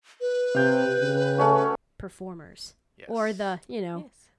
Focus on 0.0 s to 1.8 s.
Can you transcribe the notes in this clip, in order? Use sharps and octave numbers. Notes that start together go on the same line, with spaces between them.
B4
C3 F5 G5
C#3
A3 C#4 F#4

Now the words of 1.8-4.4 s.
performers, or the you know Yes.